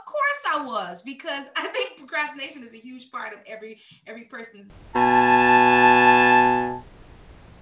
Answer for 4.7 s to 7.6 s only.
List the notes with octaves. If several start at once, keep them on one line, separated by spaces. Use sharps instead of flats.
B2 G#5 A5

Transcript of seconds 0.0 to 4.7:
course i was because i think procrastination is a huge part of every every person's